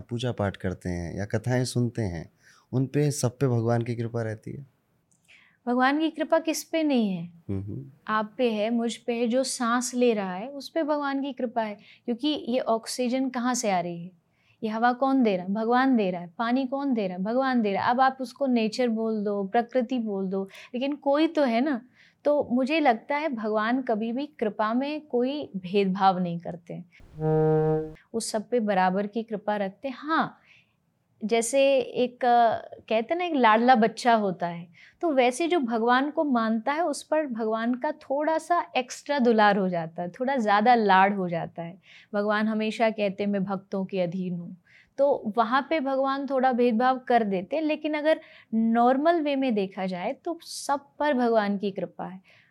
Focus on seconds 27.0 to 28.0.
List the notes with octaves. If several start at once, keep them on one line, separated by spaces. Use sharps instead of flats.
D#3